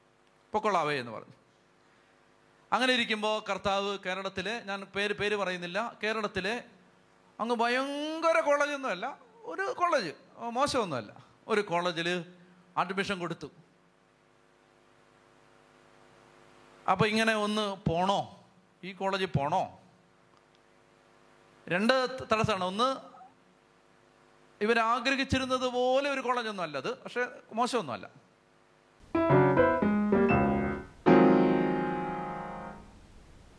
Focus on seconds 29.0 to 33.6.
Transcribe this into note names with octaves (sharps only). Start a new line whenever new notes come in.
E4
C#3 F#3 D4
B3 E4 B4 C5
G#3
G3 A#3
E1 C#2 E7
D#3 F3 F#3 G#3 C4